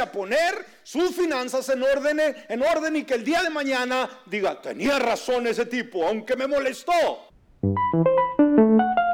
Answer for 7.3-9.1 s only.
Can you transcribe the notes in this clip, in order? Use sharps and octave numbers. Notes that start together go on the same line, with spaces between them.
G2
B5
E3
C5
B5
D4
A3
F#5
F5